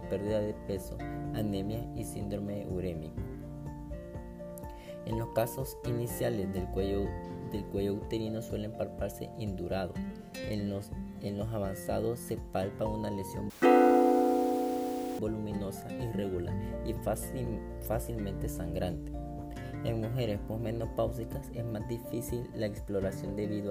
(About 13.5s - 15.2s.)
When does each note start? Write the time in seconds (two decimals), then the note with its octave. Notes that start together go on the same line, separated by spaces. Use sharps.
13.62 C4 D4 F4 A4 B4 F#5